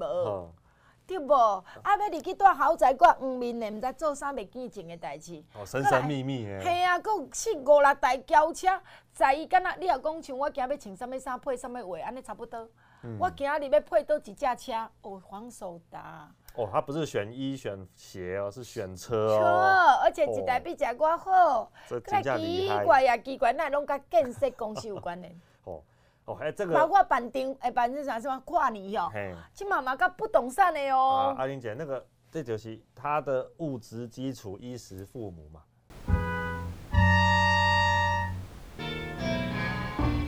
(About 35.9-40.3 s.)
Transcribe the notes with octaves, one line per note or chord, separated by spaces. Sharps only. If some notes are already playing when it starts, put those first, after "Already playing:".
F2 G#4 B4
F#2 D5 A5 A#5
D#2 F4 A4 A#4
B1 E2 A2 A#3 C4 E4
B2 D3 G#3
D#1 A#1 C3 D4